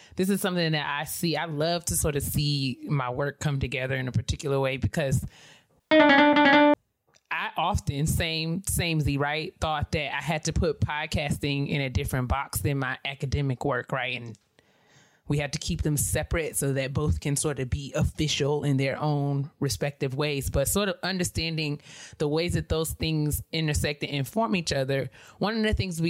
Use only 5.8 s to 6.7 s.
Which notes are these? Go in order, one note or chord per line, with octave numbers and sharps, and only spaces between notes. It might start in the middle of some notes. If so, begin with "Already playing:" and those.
D#4
D4
C#4
D4
D4
C#4
D4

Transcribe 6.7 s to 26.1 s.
I often, same, same Z, right? Thought that I had to put podcasting in a different box than my academic work, right? And we had to keep them separate so that both can sort of be official in their own respective ways. But sort of understanding the ways that those things intersect and inform each other one of the things we